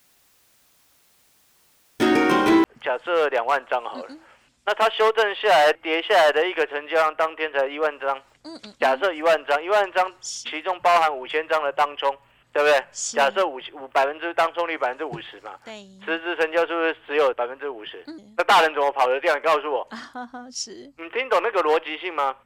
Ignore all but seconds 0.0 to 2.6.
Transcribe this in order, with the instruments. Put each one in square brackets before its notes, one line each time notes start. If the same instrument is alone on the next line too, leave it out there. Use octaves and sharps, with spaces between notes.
[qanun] C#4 D#4 F#4 C#5
A#4
G3 C5
E4 A4 B4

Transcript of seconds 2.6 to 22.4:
假设两万张好了。那他修正下来跌下来的一个成交量，当天才一万张。嗯嗯。假设一万张，一万张其中包含五千张的当冲。对不对？假设五五百分之当中率百分之五十嘛，对，实质成交是不是只有百分之五十？那大人怎么跑得掉？你告诉我，是，你听懂那个逻辑性吗？